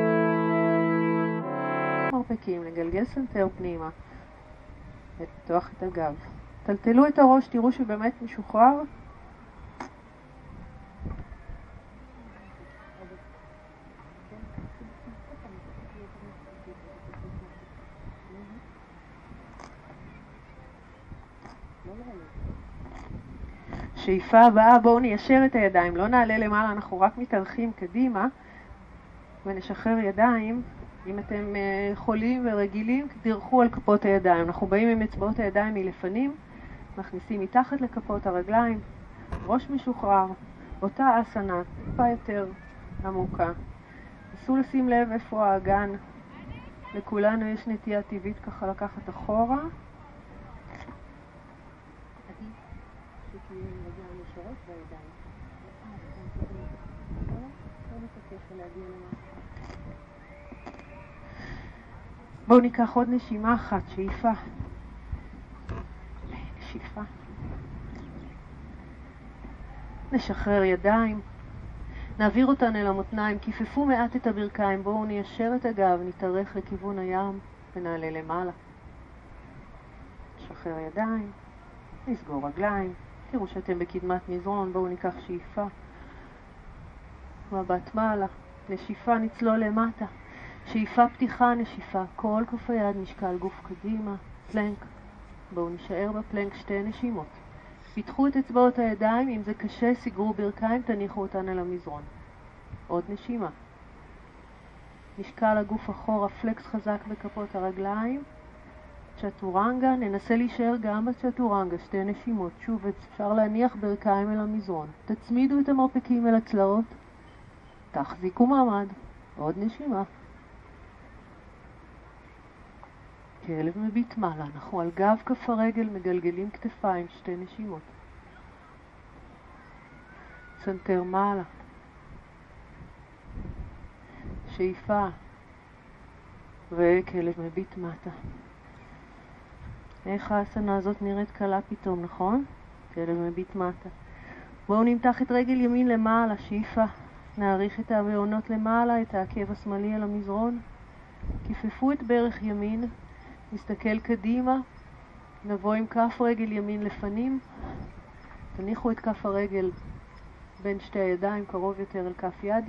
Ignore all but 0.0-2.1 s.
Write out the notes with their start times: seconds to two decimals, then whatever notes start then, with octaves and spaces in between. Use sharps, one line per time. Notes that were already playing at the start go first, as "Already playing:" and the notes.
Already playing: E3 A3 E4
1.40 D3 F#3 C4 E4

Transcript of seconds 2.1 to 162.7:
מרפקים, לגלגל סנטר פנימה, לפתוח את הגב. טלטלו את הראש, תראו שבאמת משוחרר. שאיפה הבאה, בואו ניישר את הידיים, לא נעלה למעלה, אנחנו רק מתארחים קדימה ונשחרר ידיים. אם אתם אה, חולים ורגילים, תדרכו על כפות הידיים. אנחנו באים עם אצבעות הידיים מלפנים, מכניסים מתחת לכפות הרגליים, ראש משוחרר, אותה אסנה, טיפה יותר עמוקה. נסו לשים לב איפה האגן. לכולנו יש נטייה טבעית ככה לקחת אחורה. בואו ניקח עוד נשימה אחת, שאיפה. נשיפה. נשחרר ידיים. נעביר אותן אל המותניים, כיפפו מעט את הברכיים, בואו ניישר את הגב, נתארך לכיוון הים ונעלה למעלה. נשחרר ידיים, נסגור רגליים, תראו שאתם בקדמת מזרון, בואו ניקח שאיפה. מבט מעלה, נשיפה נצלול למטה, שאיפה פתיחה נשיפה, כל כף היד משקל גוף קדימה, פלנק. בואו נשאר בפלנק שתי נשימות. פיתחו את אצבעות הידיים, אם זה קשה, סגרו ברכיים, תניחו אותן על המזרון. עוד נשימה. משקל הגוף אחורה, פלקס חזק בכפות הרגליים. צ'טורנגה, ננסה להישאר גם בצ'טורנגה, שתי נשימות. שוב, אפשר להניח ברכיים אל המזרון. תצמידו את המרפקים אל הצלעות. תחזיקו מעמד. עוד נשימה. כלב מביט מעלה, אנחנו על גב כף הרגל מגלגלים כתפיים, שתי נשימות. סנטר מעלה. שאיפה. וכלב מביט מטה. איך האסנה הזאת נראית קלה פתאום, נכון? כלב מביט מטה. בואו נמתח את רגל ימין למעלה, שאיפה. נאריך את הבהונות למעלה, את העקב השמאלי על המזרון. כיפפו את ברך ימין, נסתכל קדימה, נבוא עם כף רגל ימין לפנים, תניחו את כף הרגל בין שתי הידיים קרוב יותר אל כף יד